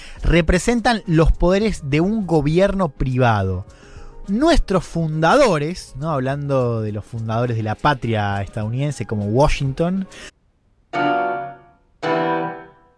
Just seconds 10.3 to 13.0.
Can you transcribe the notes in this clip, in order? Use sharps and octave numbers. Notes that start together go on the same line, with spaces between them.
C#3 F#3 B3 D4 F4
C3 E3 G3 B3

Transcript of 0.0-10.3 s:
representan los poderes de un gobierno privado. Nuestros fundadores, ¿no? hablando de los fundadores de la patria estadounidense como Washington,